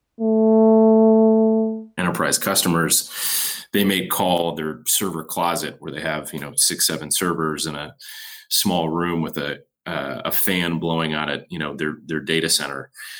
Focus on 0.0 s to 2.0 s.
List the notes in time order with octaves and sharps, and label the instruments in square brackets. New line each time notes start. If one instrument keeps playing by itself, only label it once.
[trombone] A3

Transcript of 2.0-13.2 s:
enterprise customers, they may call their server closet where they have you know six seven servers in a small room with a uh, a fan blowing on it, you know, their their data center.